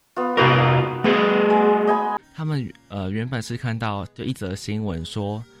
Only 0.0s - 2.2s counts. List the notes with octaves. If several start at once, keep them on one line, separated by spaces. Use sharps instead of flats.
B3 F4
C3 D#4 F4 F#4 A#4 B4
A3 B3 G#4 A4
G#3
D#5 G#5 B5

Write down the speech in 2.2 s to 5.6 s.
他们呃原本是看到就一则新闻说